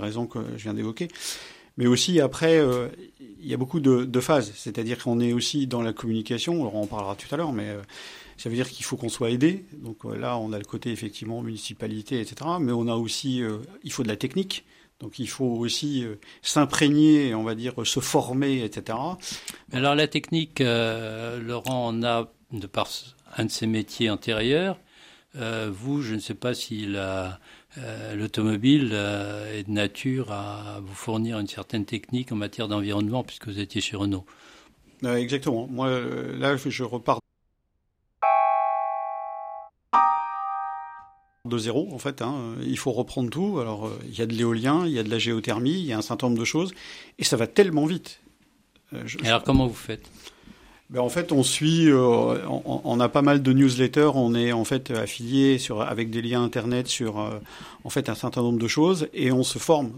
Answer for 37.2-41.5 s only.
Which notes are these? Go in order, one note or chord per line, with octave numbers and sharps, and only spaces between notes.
E5 G5 G#5 C#6 E6
G5 A#5 D6 D#6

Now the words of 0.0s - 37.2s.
raisons que je viens d'évoquer. Mais aussi après, euh, il y a beaucoup de, de phases. C'est-à-dire qu'on est aussi dans la communication. On en parlera tout à l'heure, mais euh, ça veut dire qu'il faut qu'on soit aidé. Donc euh, là, on a le côté effectivement municipalité, etc. Mais on a aussi, il faut de la technique. Donc il faut aussi s'imprégner, on va dire, se former, etc. Alors la technique, Laurent en a de par un de ses métiers antérieurs. vous, je ne sais pas s'il a euh, l'automobile euh, est de nature à vous fournir une certaine technique en matière d'environnement puisque vous étiez chez Renault. Euh, exactement. Moi, là, je repars